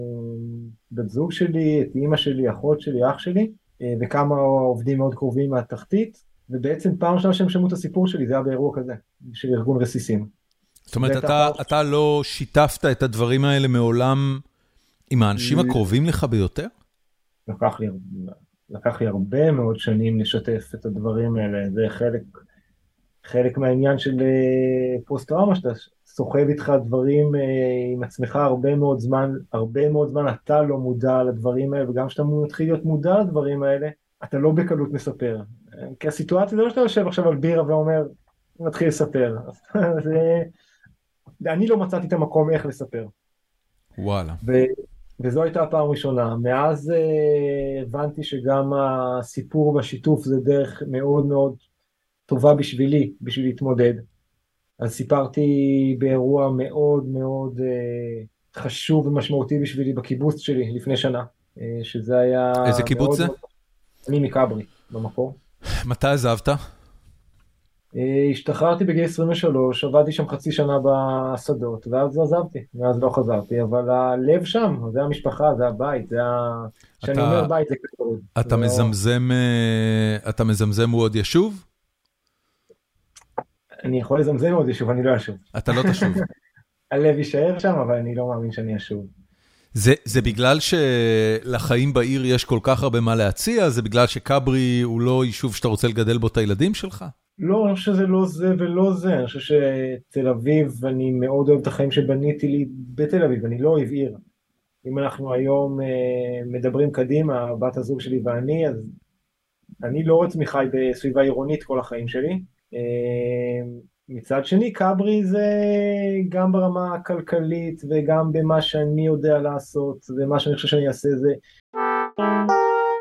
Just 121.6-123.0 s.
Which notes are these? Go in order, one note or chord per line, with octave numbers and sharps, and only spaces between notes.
B3 G4 A4
G#3 E4 G4 A4
G4 A#4